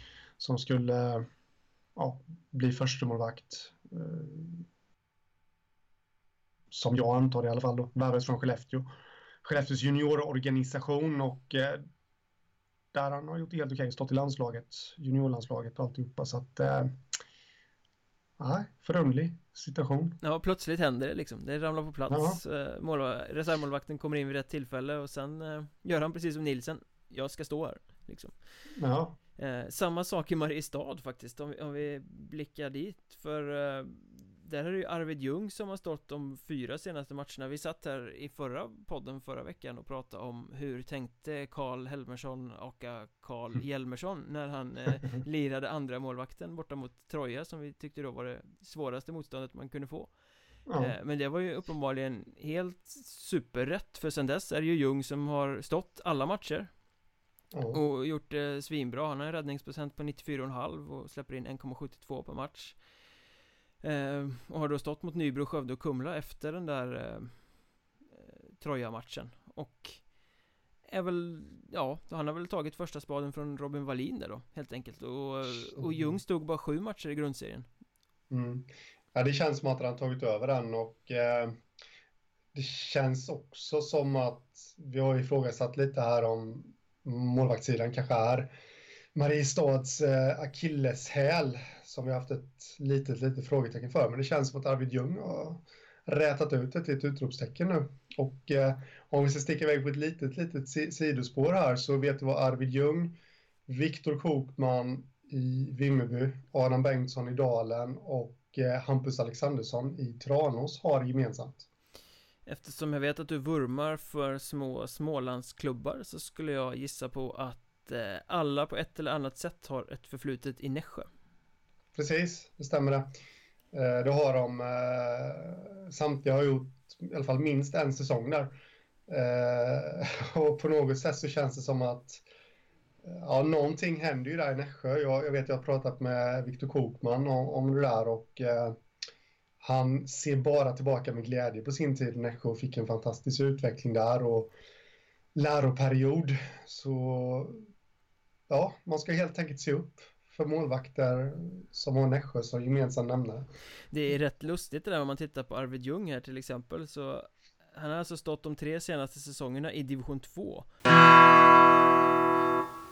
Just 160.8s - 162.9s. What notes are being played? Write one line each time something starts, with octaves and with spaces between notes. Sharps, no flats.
B2 E3